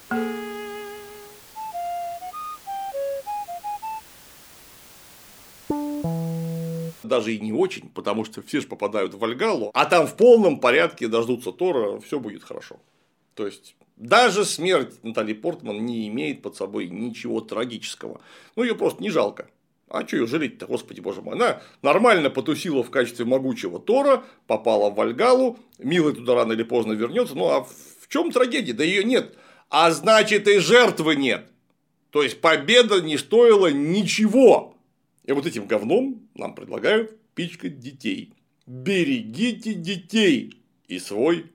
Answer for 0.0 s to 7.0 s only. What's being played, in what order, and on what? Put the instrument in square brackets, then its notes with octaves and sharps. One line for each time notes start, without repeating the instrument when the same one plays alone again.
[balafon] A#3 A4 [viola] G#4
[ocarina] A5
F5
F#5
D#6
G5
C#5
G#5
F5
G#5
A5
[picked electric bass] D4
E3